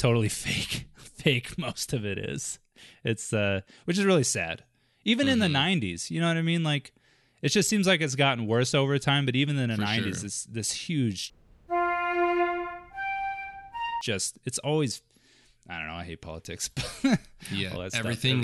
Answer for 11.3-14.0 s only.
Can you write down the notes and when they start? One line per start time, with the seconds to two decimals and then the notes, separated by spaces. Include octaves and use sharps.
11.69 F4
12.92 G5
13.73 A#5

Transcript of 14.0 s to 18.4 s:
just it's always. I don't know. I hate politics. but Yeah, everything